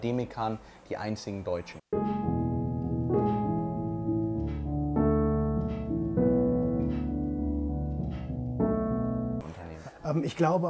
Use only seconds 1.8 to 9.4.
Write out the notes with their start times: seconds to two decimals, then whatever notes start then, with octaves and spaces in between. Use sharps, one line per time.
1.93 F#1 G#3 G#4
2.23 E2 B2
2.53 F#1
2.84 E2 B2
3.10 F#4
3.14 A1 G#3 G#4
3.44 A2 E3
3.74 A1
4.05 A2 E3
4.35 D2
4.66 D3
4.96 D2 A3 A4
5.26 D3
5.57 B1
5.87 A2 E3
6.17 B1 B3 B4
6.47 A2 E3
6.77 D2
7.08 D3
7.39 D2
7.69 D3
7.99 B1
8.29 B2
8.59 B1 A3 A4
8.90 B2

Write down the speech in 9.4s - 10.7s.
Unternehmen. Ähm, ich glaube